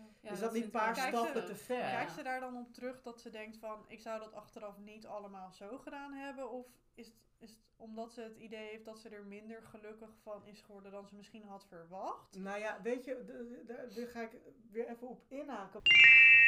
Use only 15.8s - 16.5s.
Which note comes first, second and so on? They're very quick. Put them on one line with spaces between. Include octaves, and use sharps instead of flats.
F7 C7 D7 E7 A#6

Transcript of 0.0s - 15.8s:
Ja, is dat niet een paar stappen ze- te ver? Kijkt ze daar dan op terug dat ze denkt van, ik zou dat achteraf niet allemaal zo gedaan hebben? Of is het, is het omdat ze het idee heeft dat ze er minder gelukkig van is geworden dan ze misschien had verwacht? Nou ja, weet je, daar ga ik weer even op inhaken.